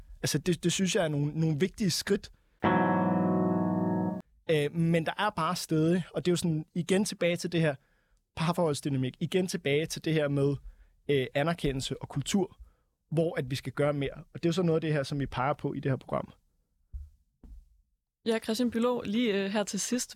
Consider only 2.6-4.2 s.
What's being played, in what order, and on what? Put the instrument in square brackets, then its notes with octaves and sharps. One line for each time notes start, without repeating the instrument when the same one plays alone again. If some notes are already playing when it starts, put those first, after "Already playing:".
[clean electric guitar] G#2 B2 E3 F#3